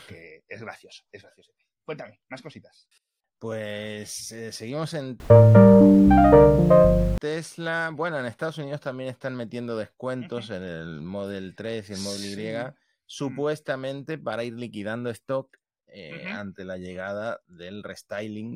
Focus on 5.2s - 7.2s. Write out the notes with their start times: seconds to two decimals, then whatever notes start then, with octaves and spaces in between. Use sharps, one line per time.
5.30 A2 A#4 D5
5.55 G3 A#4 D5
5.81 D4
6.06 C2 G5
6.17 F5
6.24 D#5
6.32 D3 A#4 D5
6.58 F3
6.70 C5 D#5
6.84 G1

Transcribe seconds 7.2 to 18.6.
Tesla. Bueno, en Estados Unidos también están metiendo descuentos en el Model 3 y el Model Y, supuestamente para ir liquidando stock eh, ante la llegada del restyling